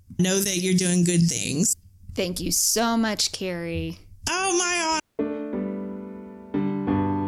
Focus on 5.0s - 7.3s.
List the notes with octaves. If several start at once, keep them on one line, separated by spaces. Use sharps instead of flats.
A3 D4
G3 B3
D3 G3
G2 B2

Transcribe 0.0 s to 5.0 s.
Know that you're doing good things. Thank you so much, Carrie. Oh, my